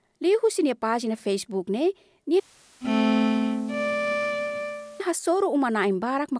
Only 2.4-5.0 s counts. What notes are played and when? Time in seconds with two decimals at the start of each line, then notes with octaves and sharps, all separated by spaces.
2.84 A3 C4
3.71 D5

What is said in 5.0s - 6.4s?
hasoro uma na barak ma